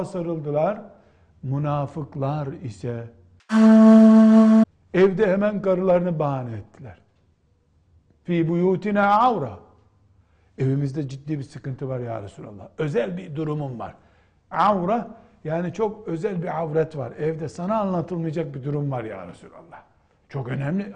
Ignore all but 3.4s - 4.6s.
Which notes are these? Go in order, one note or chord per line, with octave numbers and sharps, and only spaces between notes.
A3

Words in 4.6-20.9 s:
evde hemen karılarını bahane ettiler. Fi buyutina avra. Evimizde ciddi bir sıkıntı var ya Resulallah. Özel bir durumum var. Avra yani çok özel bir avret var. Evde sana anlatılmayacak bir durum var ya Resulallah. Çok önemli